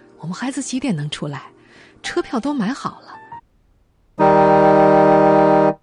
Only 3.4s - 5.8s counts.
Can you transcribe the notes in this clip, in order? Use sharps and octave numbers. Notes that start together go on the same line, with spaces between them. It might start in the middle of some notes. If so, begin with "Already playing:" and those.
D#3 G3 D#4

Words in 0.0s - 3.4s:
我们孩子几点能出来？车票都买好了，